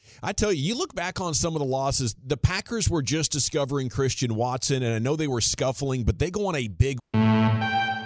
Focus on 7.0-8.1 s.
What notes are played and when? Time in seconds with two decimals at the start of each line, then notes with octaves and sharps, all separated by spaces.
7.14 A2
7.61 G5